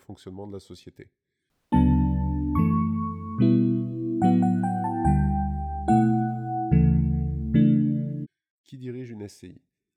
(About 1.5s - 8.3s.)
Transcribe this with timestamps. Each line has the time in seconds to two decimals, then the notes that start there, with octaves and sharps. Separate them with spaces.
1.72 D2 C#3 F#3 B3 D4 A5
2.55 F#2 E3 A3 C#6
3.38 B2 G3 B3 E4
4.22 A2 F#3 B3 E4 F#5
4.42 F#5
4.63 G5
4.84 A5
5.05 D2 D3 G3 G5
5.88 B2 A3 E4 F#5
6.71 D2 C#3 E3 A3
7.54 C#3 E3 A3 D4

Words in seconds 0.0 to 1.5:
fonctionnement de la société.